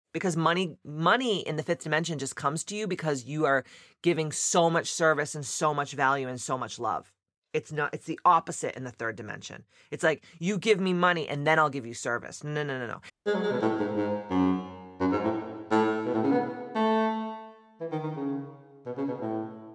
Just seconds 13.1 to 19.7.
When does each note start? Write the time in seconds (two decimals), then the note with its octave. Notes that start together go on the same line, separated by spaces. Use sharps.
13.27 G#3
13.34 F#3
13.43 G#3
13.52 B2
13.62 A2
13.79 G#2
13.96 G#2
14.30 F#2
15.00 F#2
15.12 G#2
15.24 A2
15.71 A2
16.05 B2
16.14 A2
16.23 C#3
16.32 B3
16.75 A3
17.80 E3
17.92 D#3
18.03 D#3
18.16 C#3
18.86 B2
18.97 C#3
19.08 B2
19.21 A2